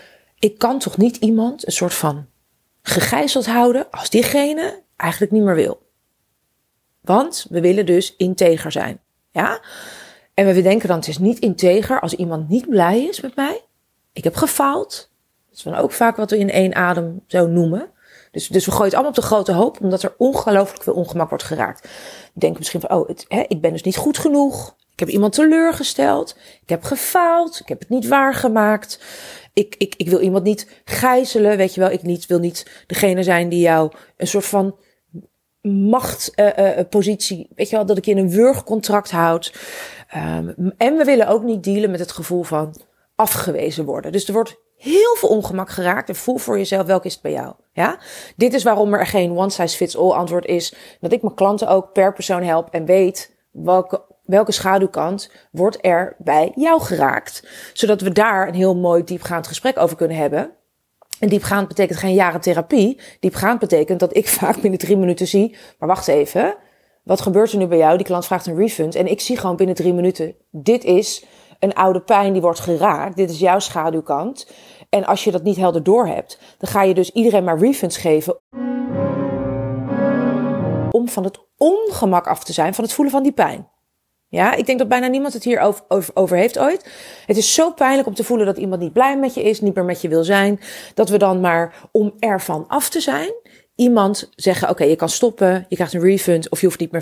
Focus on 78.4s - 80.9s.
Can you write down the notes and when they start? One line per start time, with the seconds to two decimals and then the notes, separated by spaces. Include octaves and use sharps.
78.55 B3 C#4
78.89 G#2 C#3 F3 G3 C4 C#4
79.34 A#1 C3
79.88 D3 G3 G#3 A#3 B3 C#4
80.55 F#2 A#2 D#3 F3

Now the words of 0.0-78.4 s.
Ik kan toch niet iemand een soort van gegijzeld houden als diegene eigenlijk niet meer wil. Want we willen dus integer zijn. Ja? En we denken dan, het is niet integer als iemand niet blij is met mij. Ik heb gefaald. Dat is dan ook vaak wat we in één adem zo noemen. Dus, dus we gooien het allemaal op de grote hoop, omdat er ongelooflijk veel ongemak wordt geraakt. We denken misschien van, oh, het, hè, ik ben dus niet goed genoeg. Ik heb iemand teleurgesteld. Ik heb gefaald. Ik heb het niet waargemaakt. Ik, ik, ik wil iemand niet gijzelen. Weet je wel, ik niet, wil niet degene zijn die jou een soort van machtpositie. Uh, uh, weet je wel, dat ik je in een wurgcontract houd. Um, en we willen ook niet dealen met het gevoel van afgewezen worden. Dus er wordt heel veel ongemak geraakt. En voel voor jezelf welke is het bij jou. Ja? Dit is waarom er geen one size fits all antwoord is. Dat ik mijn klanten ook per persoon help en weet welke, welke schaduwkant wordt er bij jou geraakt. Zodat we daar een heel mooi diepgaand gesprek over kunnen hebben. En diepgaand betekent geen jaren therapie. Diepgaand betekent dat ik vaak binnen drie minuten zie. Maar wacht even. Wat gebeurt er nu bij jou? Die klant vraagt een refund. En ik zie gewoon binnen drie minuten. Dit is een oude pijn die wordt geraakt. Dit is jouw schaduwkant. En als je dat niet helder doorhebt, dan ga je dus iedereen maar refunds geven